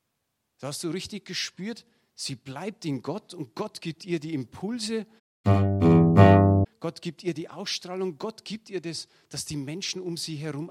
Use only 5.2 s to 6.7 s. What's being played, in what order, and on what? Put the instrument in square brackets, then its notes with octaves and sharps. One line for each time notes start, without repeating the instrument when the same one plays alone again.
[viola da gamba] G2
E2
G2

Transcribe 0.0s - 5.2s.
Da hast du richtig gespürt, sie bleibt in Gott und Gott gibt ihr die Impulse,